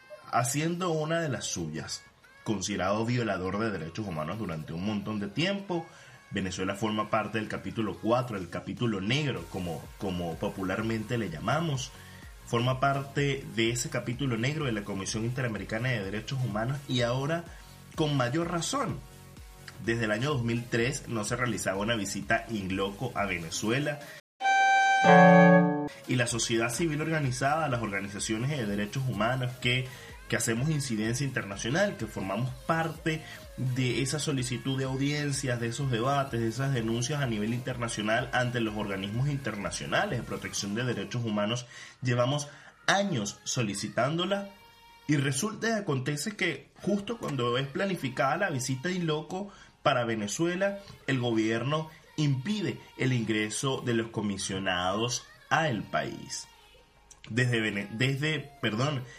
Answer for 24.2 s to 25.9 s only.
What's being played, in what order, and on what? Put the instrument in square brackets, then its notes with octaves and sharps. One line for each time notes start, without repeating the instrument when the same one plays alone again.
[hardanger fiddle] G5
[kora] D3 D4 [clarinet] F3 [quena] C#5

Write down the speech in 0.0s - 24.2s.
haciendo una de las suyas, considerado violador de derechos humanos durante un montón de tiempo, Venezuela forma parte del capítulo 4, el capítulo negro, como, como popularmente le llamamos. Forma parte de ese capítulo negro de la Comisión Interamericana de Derechos Humanos y ahora con mayor razón. Desde el año 2003 no se realizaba una visita in loco a Venezuela